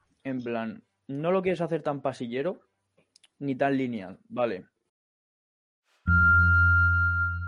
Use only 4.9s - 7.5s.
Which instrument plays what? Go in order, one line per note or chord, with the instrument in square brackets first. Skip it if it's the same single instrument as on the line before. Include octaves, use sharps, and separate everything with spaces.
[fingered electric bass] F2 [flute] F6